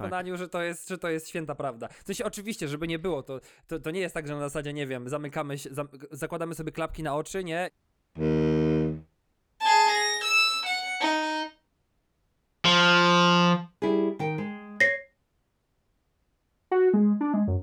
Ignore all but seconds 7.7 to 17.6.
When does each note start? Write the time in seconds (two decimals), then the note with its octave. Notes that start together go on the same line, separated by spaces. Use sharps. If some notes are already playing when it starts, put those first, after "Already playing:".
8.18 D#2
9.61 G#4 A5
9.91 A#6
10.24 E6
10.66 F#5
11.00 D#4
12.65 F3
13.82 G3 E4 G#4
14.19 D#3 G5
14.38 G#3
14.80 C#5 A#6 C7
16.71 F#4
16.94 G#3
17.21 D4
17.34 G#3
17.48 F#2